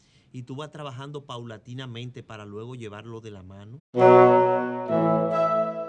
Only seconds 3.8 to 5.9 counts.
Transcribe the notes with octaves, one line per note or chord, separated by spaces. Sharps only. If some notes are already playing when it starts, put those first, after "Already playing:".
B2 F#3
A2 E3 E5
E5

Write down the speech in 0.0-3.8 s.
y tú vas trabajando paulatinamente para luego llevarlo de la mano